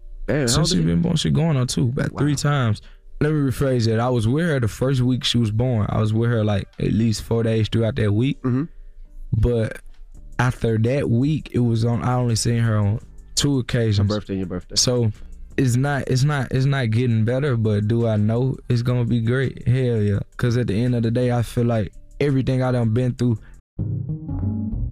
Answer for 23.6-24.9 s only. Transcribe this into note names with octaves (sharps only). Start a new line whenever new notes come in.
G#2 C3 D#3 E3
D#3
D#1 A#1 F#2 C#4
G2 G3 A3 C#4
D1 G1 D#2 A#2